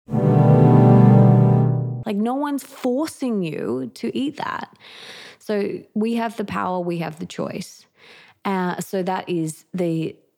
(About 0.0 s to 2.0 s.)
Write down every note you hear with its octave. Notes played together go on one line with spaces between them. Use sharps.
B2 D3 D#3 G3 A3 B3